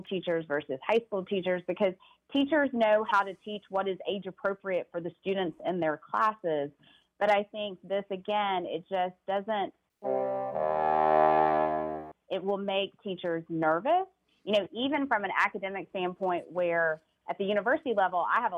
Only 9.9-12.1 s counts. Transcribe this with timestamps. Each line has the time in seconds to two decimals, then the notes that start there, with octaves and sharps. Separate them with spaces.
10.04 C3 G3
10.54 D#2